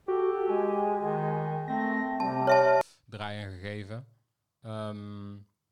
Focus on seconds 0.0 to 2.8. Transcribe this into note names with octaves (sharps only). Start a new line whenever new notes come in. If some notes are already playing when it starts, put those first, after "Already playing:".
F#4 G4 A4
G#3 G#5
D#3
A3 C4 A#6
C3 G3 C4 A5
C#5 E5 A5 F6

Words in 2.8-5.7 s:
draai aan gegeven. Ehm,